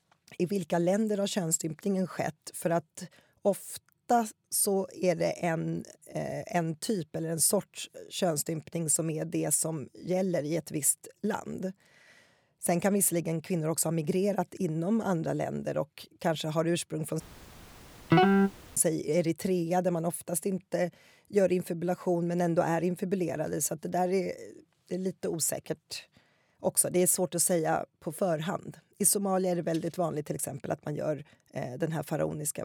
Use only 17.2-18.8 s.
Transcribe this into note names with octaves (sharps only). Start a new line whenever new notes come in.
E3
F#4
G3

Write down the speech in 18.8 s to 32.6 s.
sig Eritrea där man oftast inte gör infibulation men ändå är infibulerade. Så det där är, det är lite osäkert också. Det är svårt att säga på förhand. I Somalia är det väldigt vanligt till exempel att man gör eh, den här faraoniska